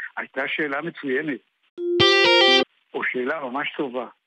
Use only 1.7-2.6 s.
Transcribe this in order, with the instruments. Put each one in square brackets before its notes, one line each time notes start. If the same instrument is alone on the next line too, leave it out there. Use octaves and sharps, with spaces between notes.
[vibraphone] F4
[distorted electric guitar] G4 [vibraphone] C5
[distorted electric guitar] A#4 [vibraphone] C5
[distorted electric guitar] G4
[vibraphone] C4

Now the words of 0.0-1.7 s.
הייתה שאלה מצוינת,